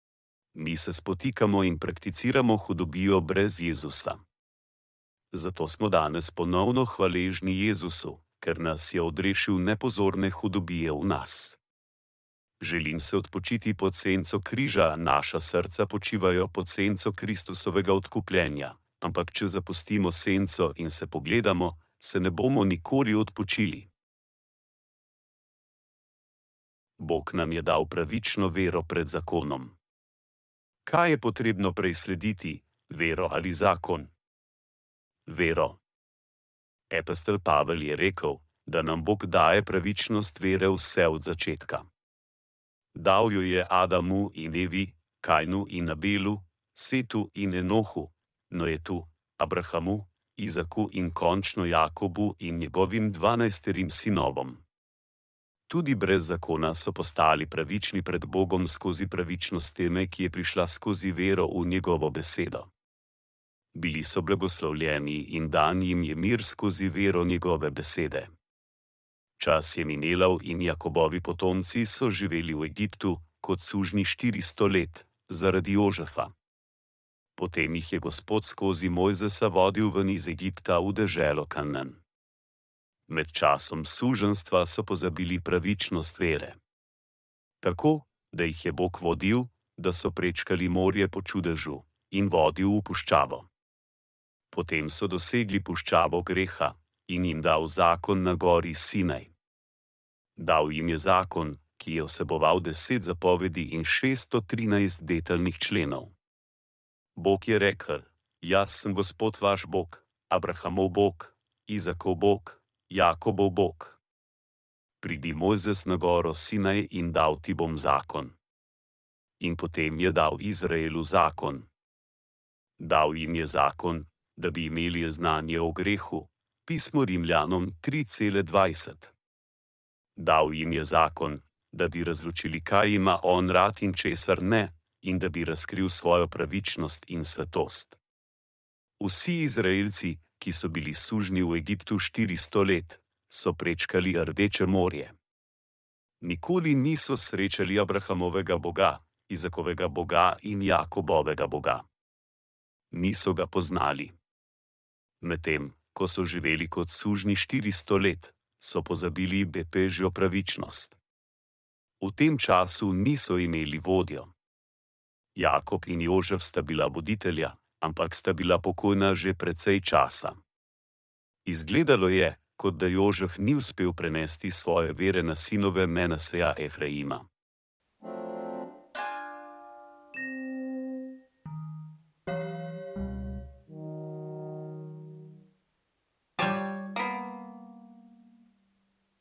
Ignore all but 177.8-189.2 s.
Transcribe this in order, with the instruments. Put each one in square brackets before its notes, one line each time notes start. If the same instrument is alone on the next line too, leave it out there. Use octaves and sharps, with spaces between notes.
[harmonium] F3 F#3 A3 C4 D4
[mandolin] D4 F4 G#5
[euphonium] C4 [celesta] A#6 E7
[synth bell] D#3
[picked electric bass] E3 F#3 [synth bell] G4 C#5 F5
[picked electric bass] C#2 B2 G3
[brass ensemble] D#3 F#3
[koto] G3 A5 [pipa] F4 G4 C#5
[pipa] A#3 B3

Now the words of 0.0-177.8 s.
Mi se spotikamo in prakticiramo hudobijo brez Jezusa. Zato smo danes ponovno hvaležni Jezusu, ker nas je odrešil nepozorne hudobije v nas. Želim se odpočiti pod senco križa, naša srca počivajo pod senco Kristusovega odkupljenja, ampak če zapustimo senco in se pogledamo, se ne bomo nikoli odpočili. Bog nam je dal pravično vero pred zakonom. Kaj je potrebno prej slediti, vero ali zakon? Vero. Epestel Pavel je rekel, da nam Bog daje pravičnost vere vse od začetka. Dal jo je Adamu in Evi, Kajnu in Abelu, Setu in Enohu, Noetu, Abrahamu, Izaku in končno Jakobu in njegovim dvanajsterim sinovom. Tudi brez zakona so postali pravični pred Bogom skozi pravičnost teme, ki je prišla skozi vero v njegovo besedo. Bili so blagoslovljeni in dan jim je mir skozi vero njegove besede. Čas je minil in Jakobovi potomci so živeli v Egiptu kot sužni 400 let zaradi Jožefa. Potem jih je Gospod skozi Mojzesa vodil ven iz Egipta v deželo Kanan. Med časom suženstva so pozabili pravičnost vere. Tako, da jih je Bog vodil, da so prečkali morje po čudežu in vodil v puščavo. Potem so dosegli puščavo greha in jim dal zakon na gori Sinaj. Dal jim je zakon, ki je vseboval deset zapovedi in 613 detaljnih členov. Bog je rekel: Jaz sem Gospod vaš Bog, Abrahamov Bog, Izakov Bog, Jakobov Bog. Pridi Mojzes na goro Sinaj in dal ti bom zakon. In potem je dal Izraelu zakon. Dal jim je zakon, da bi imeli znanje o grehu, pismo Rimljanom 3,20. Dal jim je zakon, da bi razločili, kaj ima on rad in česar ne, in da bi razkril svojo pravičnost in svetost. Vsi Izraelci, ki so bili sužni v Egiptu 400 let, so prečkali Rdeče morje. Nikoli niso srečali Abrahamovega Boga, Izakovega Boga in Jakobovega Boga. Niso ga poznali. Medtem, ko so živeli kot sužni 400 let, so pozabili bepežjo pravičnost. V tem času niso imeli vodjo. Jakob in Jožef sta bila voditelja, ampak sta bila pokojna že precej časa. Izgledalo je, kot da Jožef ni uspel prenesti svoje vere na sinove Menaseja Efraima.